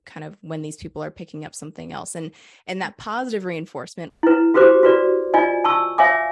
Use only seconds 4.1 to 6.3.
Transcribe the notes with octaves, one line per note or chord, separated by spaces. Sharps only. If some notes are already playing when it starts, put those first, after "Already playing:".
E4 B4
F#4 G4 B4 C5 D6
F#4 B4 D5
F4 D5 D#5 G#5
A5 C#6 E6
C#5 E5 F5 G#5 D6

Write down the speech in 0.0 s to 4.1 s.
kind of when these people are picking up something else and and that positive reinforcement